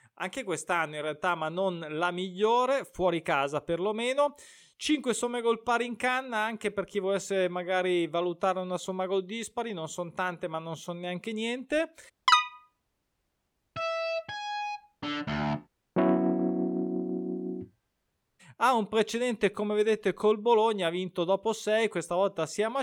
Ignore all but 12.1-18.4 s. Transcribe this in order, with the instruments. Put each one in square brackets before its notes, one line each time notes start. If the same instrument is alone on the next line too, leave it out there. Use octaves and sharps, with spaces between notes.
[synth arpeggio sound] B5 D#6
[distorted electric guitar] E5
G#5
D3
D2
[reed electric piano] F#3 B3 C#4 E4 F#4